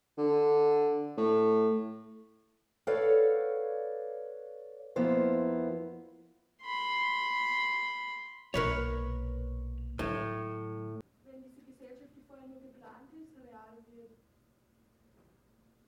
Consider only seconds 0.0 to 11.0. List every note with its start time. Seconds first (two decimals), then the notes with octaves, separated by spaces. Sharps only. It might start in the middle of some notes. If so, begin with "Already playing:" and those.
0.18 D3
1.18 A2
2.87 A4 B4 C#5 D5 F5 F#5
4.96 F2 F3 A#3 B3 E4 C5
6.63 B5 C6
8.54 B1 A#2 A#4 B4 C#5
9.99 A2 D3 F#3